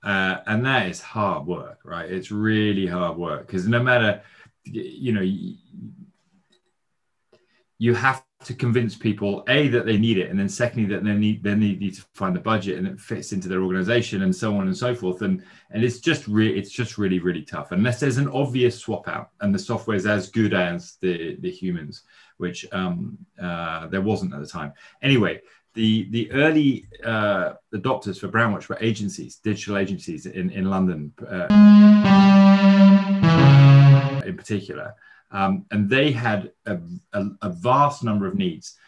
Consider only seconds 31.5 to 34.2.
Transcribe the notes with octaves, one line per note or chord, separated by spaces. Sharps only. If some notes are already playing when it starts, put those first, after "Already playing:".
Already playing: G#3
G3
E3
C#3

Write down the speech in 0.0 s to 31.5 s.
Uh, and that is hard work, right? It's really hard work because no matter, you know you have to convince people a that they need it and then secondly that they need then they need to find the budget and it fits into their organization and so on and so forth. And and it's just really it's just really really tough. Unless there's an obvious swap out and the software is as good as the the humans which um, uh, there wasn't at the time. Anyway the the early uh, adopters for Brandwatch were agencies, digital agencies in in London uh,